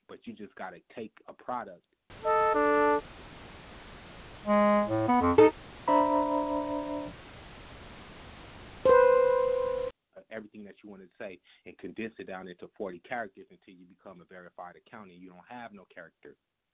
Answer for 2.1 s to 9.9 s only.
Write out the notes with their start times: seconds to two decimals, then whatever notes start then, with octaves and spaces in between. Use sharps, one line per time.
2.24 A4 D#5
2.55 D4 A4
4.46 G#3
4.88 A2
5.08 B3
5.21 F2
5.38 D#4 A4
5.88 D4 C5 D5 E5 A#5 B5
8.85 B4 C5